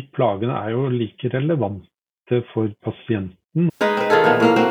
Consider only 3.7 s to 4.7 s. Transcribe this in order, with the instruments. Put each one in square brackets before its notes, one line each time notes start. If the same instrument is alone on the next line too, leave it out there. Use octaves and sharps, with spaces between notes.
[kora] G#3 D#4 B4 D#5
C4 B4
D#3 F4 G#4 A4
A#2 E3 F3 B3
A2 A#3 F5
A#3 C4 F#4 C5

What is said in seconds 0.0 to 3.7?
plagene er jo like relevante for pasienten.